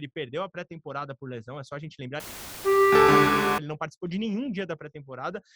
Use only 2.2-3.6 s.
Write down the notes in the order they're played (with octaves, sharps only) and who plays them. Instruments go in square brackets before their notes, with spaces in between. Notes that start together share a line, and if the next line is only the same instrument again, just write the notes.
[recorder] G4
[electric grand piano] D2 A4
C#2 D3 D6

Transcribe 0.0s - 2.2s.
Ele perdeu a pré-temporada por lesão, é só a gente lembrar.